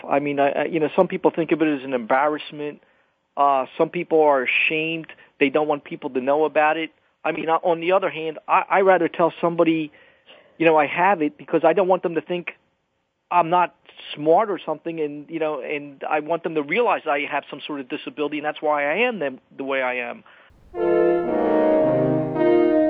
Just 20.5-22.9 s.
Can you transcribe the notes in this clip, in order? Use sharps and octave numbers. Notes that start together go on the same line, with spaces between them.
G#2 F3 F4 A4 B4 D#5
B2 G#3 A#3 C#4 D#4
C3 D#3
A#3 D#4 F4